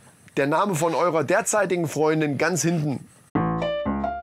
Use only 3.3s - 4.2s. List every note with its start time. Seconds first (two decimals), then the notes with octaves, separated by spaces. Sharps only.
3.35 A1
3.62 D5
3.86 C#2
4.04 F5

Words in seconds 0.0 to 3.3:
der Name von eurer derzeitigen Freundin ganz hinten